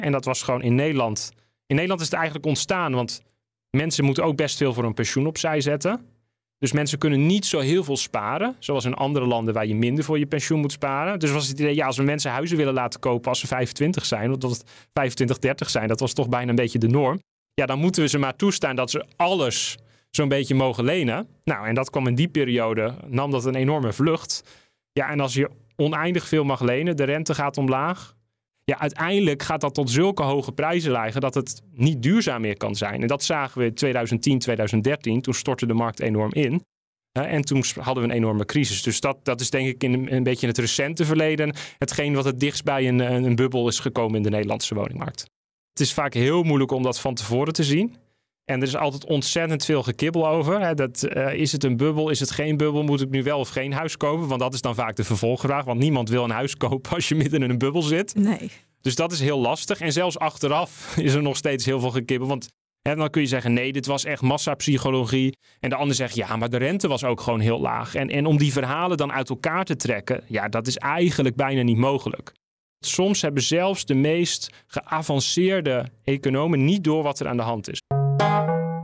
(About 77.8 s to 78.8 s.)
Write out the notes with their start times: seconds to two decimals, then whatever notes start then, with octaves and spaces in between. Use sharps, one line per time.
77.91 C#3
78.19 D#3 G#3
78.48 E3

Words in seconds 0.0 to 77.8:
En dat was gewoon in Nederland. In Nederland is het eigenlijk ontstaan, want mensen moeten ook best veel voor een pensioen opzij zetten. Dus mensen kunnen niet zo heel veel sparen, zoals in andere landen waar je minder voor je pensioen moet sparen. Dus was het idee, ja, als we mensen huizen willen laten kopen als ze 25 zijn, want dat het 25, 30 zijn, dat was toch bijna een beetje de norm. Ja, dan moeten we ze maar toestaan dat ze alles zo'n beetje mogen lenen. Nou, en dat kwam in die periode, nam dat een enorme vlucht. Ja, en als je oneindig veel mag lenen, de rente gaat omlaag. Ja, uiteindelijk gaat dat tot zulke hoge prijzen leiden dat het niet duurzaam meer kan zijn. En dat zagen we in 2010, 2013. Toen stortte de markt enorm in. En toen hadden we een enorme crisis. Dus dat, dat is denk ik in een beetje in het recente verleden hetgeen wat het dichtst bij een, een bubbel is gekomen in de Nederlandse woningmarkt. Het is vaak heel moeilijk om dat van tevoren te zien. En er is altijd ontzettend veel gekibbel over. Dat, uh, is het een bubbel? Is het geen bubbel? Moet ik nu wel of geen huis kopen? Want dat is dan vaak de vervolgvraag. Want niemand wil een huis kopen als je midden in een bubbel zit. Nee. Dus dat is heel lastig. En zelfs achteraf is er nog steeds heel veel gekibbel. Want hè, dan kun je zeggen: nee, dit was echt massapsychologie. En de ander zegt: ja, maar de rente was ook gewoon heel laag. En, en om die verhalen dan uit elkaar te trekken, ja, dat is eigenlijk bijna niet mogelijk. Soms hebben zelfs de meest geavanceerde economen niet door wat er aan de hand is.